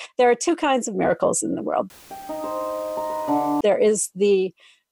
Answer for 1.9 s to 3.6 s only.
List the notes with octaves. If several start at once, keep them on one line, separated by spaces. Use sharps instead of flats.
G5
D#4
C5
A#5
B4
D3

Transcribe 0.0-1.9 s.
There are two kinds of miracles in the world.